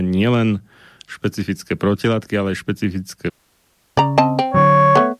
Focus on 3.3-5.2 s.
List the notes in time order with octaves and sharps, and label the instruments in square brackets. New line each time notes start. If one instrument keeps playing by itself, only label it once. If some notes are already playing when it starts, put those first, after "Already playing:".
[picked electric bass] C#3 [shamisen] D5 A#5
[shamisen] C4 D#5 A5
C4
[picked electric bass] D3 F#3 [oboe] C#5
[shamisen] A3 B3